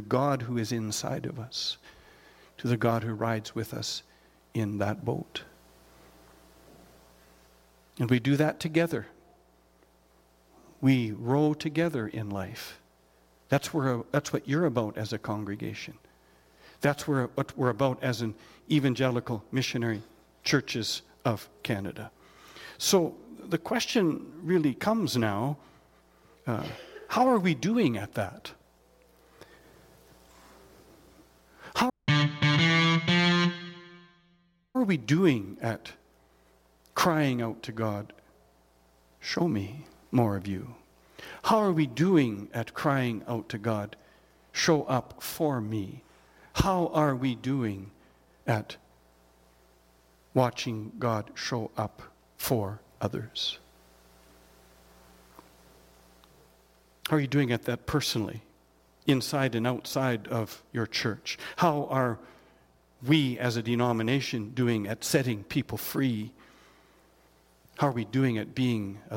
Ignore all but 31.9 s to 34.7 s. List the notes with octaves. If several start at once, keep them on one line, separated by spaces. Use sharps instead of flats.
D3
D3
E3
F3